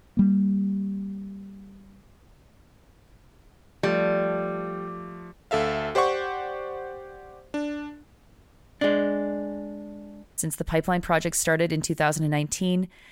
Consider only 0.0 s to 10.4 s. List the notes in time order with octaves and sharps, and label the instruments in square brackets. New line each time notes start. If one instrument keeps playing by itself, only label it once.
[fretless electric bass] G3 A#3
[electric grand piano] F3 A3 [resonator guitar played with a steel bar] G3
[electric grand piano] D2 A4 E5 F5
G4 C5 D5 F#5 C#6
D4
[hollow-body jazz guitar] G#3 D4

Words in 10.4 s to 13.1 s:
since the pipeline project started in 2019,